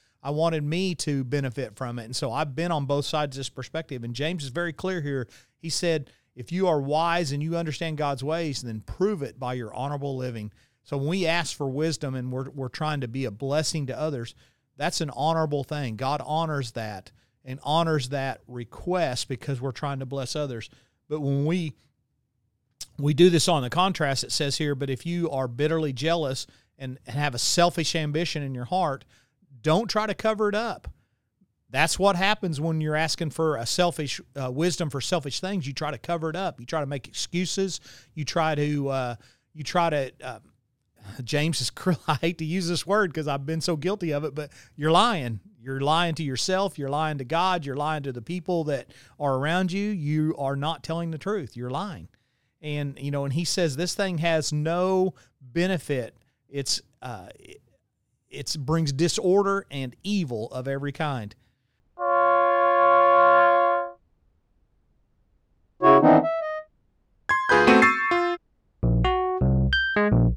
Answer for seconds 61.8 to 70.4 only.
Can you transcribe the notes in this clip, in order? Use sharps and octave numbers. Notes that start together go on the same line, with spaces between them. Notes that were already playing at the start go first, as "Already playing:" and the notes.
F4 C#5
C#3 E4 F#4 C#5
D#3 E3 B3 C4 D4 D#4
E5
D#5
C6 G#6
D2 F4 G#4 B4 B5 G6
A3 B3 C4 F#4 D#7
C#6 E6 A6 C7
F4
A#1
F#4
C2
G6
G#3
A#1